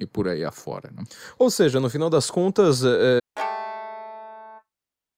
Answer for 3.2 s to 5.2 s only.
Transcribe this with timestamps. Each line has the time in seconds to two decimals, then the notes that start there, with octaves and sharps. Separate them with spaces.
3.37 G#3 A3 G4 A4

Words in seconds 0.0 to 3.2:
por aí afora. Né? Ou seja, no final das contas, é,